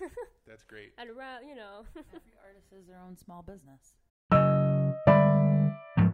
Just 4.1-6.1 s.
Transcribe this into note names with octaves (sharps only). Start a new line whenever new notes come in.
C#3 F#3 D#5 E6
D3 G3 G#3 D5 E5 B5
G#2 F3 F#3